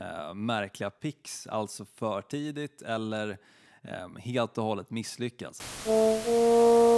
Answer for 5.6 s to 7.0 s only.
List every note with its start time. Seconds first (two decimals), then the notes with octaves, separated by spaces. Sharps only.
5.87 A3
6.26 A#3